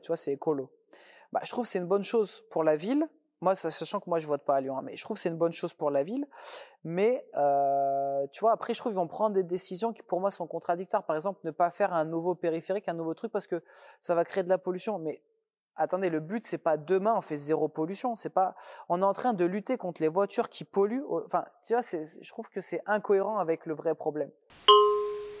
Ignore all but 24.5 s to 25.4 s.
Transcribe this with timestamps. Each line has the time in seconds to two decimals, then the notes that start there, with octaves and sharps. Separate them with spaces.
24.68 G#4 C6 F#7